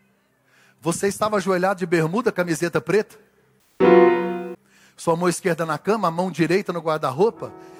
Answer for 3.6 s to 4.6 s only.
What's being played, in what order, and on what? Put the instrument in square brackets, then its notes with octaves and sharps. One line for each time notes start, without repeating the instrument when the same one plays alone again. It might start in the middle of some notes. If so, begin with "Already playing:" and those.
[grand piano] F#3 B3 F4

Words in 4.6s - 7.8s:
sua mão esquerda na cama, a mão direita no guarda-roupa.